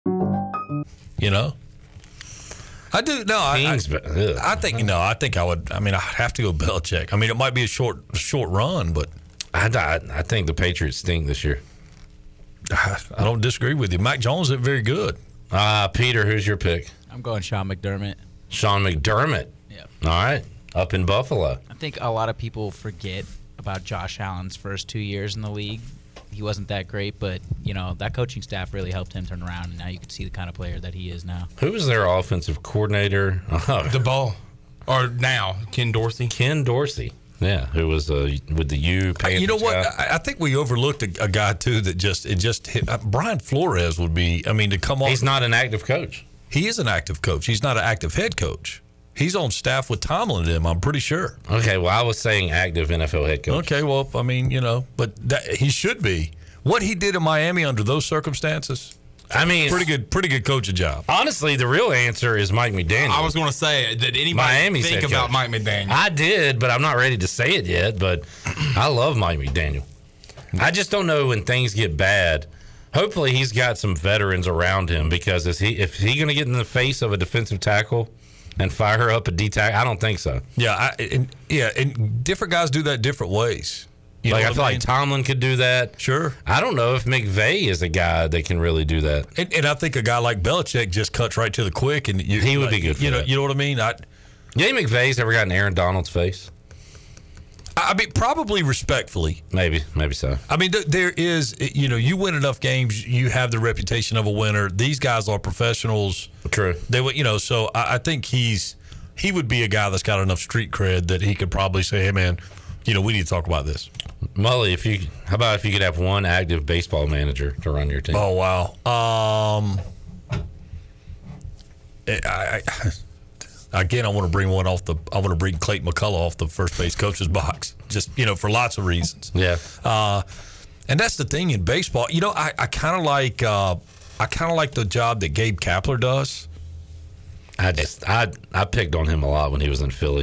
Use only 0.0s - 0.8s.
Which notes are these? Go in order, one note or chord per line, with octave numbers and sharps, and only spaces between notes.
F#3
G1
G5
D#6
D3